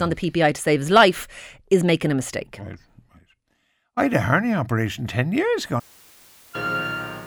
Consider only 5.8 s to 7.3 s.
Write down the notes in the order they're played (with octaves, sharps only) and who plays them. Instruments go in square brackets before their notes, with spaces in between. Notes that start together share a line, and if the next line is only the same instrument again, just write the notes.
[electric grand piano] B1 A#2 D#3 [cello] F3 [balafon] G#4 C5 [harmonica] F6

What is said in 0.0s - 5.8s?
on the PPI to save his life, is making a mistake. Right. I had a hernia operation 10 years ago.